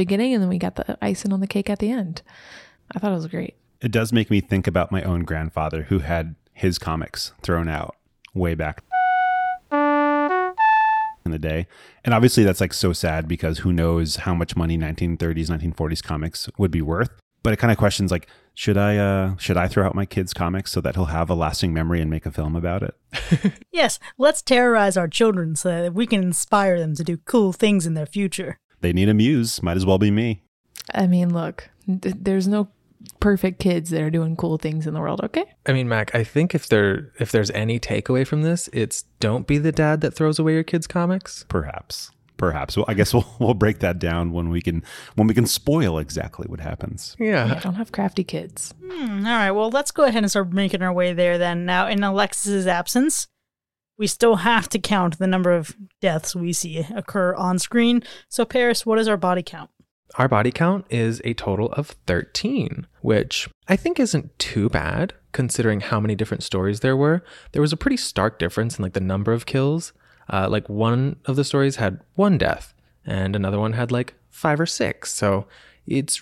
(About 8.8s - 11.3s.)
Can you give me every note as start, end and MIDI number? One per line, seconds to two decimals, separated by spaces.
8.93 9.52 78
9.73 10.28 62
10.29 10.48 66
10.59 11.09 81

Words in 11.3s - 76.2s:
in the day. And obviously that's like so sad because who knows how much money 1930s, 1940s comics would be worth. But it kind of questions like should I uh should I throw out my kids comics so that he'll have a lasting memory and make a film about it? yes, let's terrorize our children so that we can inspire them to do cool things in their future. They need a muse, might as well be me. I mean, look, th- there's no perfect kids that are doing cool things in the world, okay? I mean, Mac, I think if there if there's any takeaway from this, it's don't be the dad that throws away your kids' comics. Perhaps. Perhaps. Well, I guess we'll we'll break that down when we can when we can spoil exactly what happens. Yeah, Yeah. don't have crafty kids. Hmm, all right, well, let's go ahead and start making our way there then. Now, in Alexis's absence, we still have to count the number of deaths we see occur on screen. So, Paris, what is our body count? Our body count is a total of 13, which I think isn't too bad considering how many different stories there were. There was a pretty stark difference in like the number of kills. Uh, like one of the stories had one death and another one had like five or six. So it's